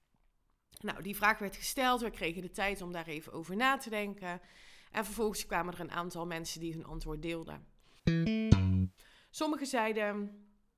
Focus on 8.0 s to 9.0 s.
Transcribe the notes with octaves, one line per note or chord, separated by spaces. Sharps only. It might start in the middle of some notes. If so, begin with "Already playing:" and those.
E3
A3
F#2